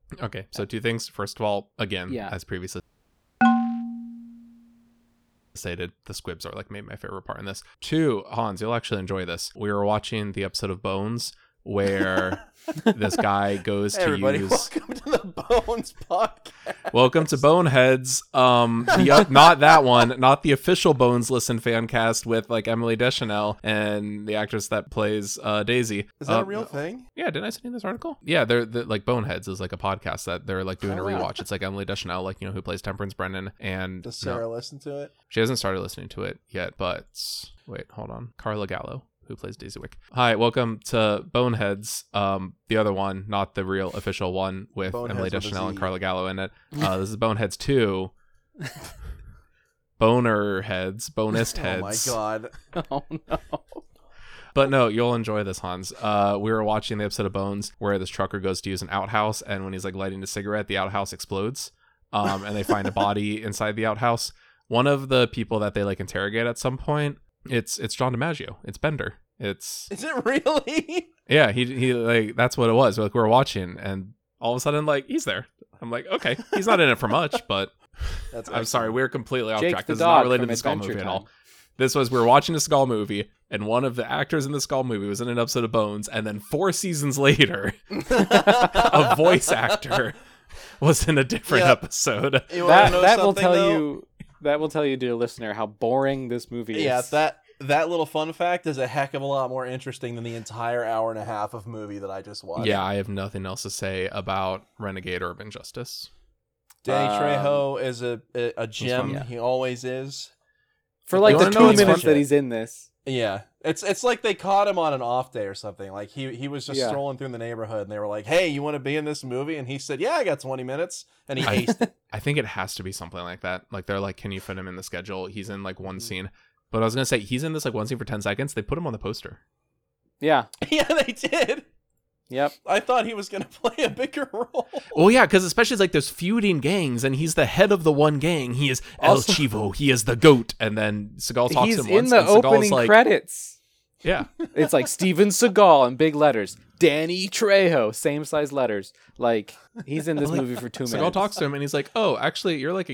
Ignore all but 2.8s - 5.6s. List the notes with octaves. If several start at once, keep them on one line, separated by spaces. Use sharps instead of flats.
A#3 C6